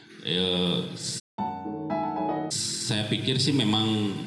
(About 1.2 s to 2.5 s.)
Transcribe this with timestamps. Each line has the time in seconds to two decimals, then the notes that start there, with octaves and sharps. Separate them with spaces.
1.38 F#2 F#5 A5
1.64 D#3 F#3 A3
1.90 F#2 E5 G#5
2.03 F#5 A5
2.16 D#3 F#3 A3 E5 G#5
2.29 D#5 F#5